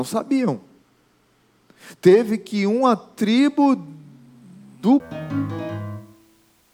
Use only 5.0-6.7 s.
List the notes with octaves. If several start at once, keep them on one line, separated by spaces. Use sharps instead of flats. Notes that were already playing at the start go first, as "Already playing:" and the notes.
Already playing: E2
D#3 D#4
G#2 C#4
E3
D#4
G#2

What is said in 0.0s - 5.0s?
sabiam. Teve que uma tribo do